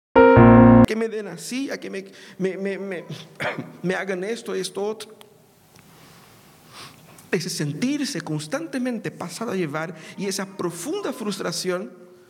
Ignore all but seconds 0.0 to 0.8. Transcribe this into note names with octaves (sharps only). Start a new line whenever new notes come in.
C4 A#4
A#1
C4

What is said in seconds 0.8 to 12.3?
que me den así, a que me, me, hagan esto, esto, otro. Ese sentirse constantemente pasado a llevar y esa profunda frustración